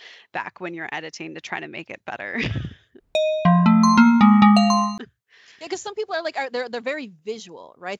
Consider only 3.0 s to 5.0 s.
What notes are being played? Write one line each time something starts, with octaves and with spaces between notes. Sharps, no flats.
D#5
F3
A3
C6
A#3
G#3
G#3
F5
C6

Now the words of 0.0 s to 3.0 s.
back when you're editing to try to make it better